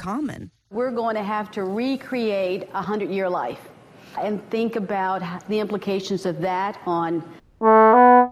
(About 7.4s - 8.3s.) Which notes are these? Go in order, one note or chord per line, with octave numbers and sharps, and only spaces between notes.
A3
B3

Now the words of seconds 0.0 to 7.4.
common. We're going to have to recreate a 100 year life and think about the implications of that on